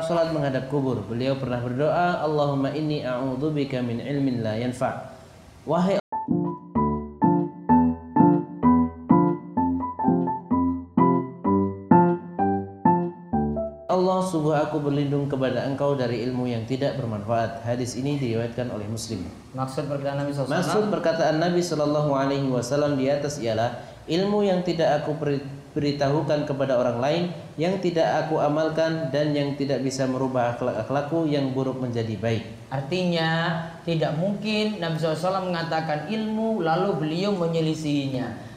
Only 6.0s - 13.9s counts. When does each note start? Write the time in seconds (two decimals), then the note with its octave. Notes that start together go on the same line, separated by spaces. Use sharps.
6.12 A5
6.28 D3 F3
6.44 B5
6.75 D2 B5
7.22 D3 F3 A5
7.69 E2 A5
8.16 D3 F3 A5
8.63 E2 B5
9.09 D3 F3 B5
9.57 F2 A5
9.80 B5
9.99 A5
10.03 C3 G5
10.08 F3
10.27 A5
10.51 F2 B5
10.97 C3 F3 B5
11.44 G2 B5
11.91 F3 A5
12.38 G2 G5
12.85 F3 A5
13.32 D2 G5
13.56 E5